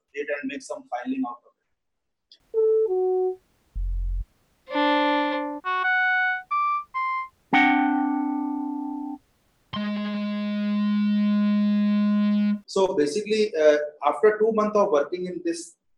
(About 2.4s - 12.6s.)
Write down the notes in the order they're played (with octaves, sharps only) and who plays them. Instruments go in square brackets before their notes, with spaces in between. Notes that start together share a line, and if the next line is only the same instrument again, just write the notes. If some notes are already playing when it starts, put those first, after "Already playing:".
[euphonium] A4
F#4
[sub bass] F1
[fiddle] D4 C5
[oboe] F#4
F#5
D6
C6
[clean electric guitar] C4 D4 F#5 G5
[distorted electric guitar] G#3 C6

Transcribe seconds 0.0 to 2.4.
it and make some filing out of it.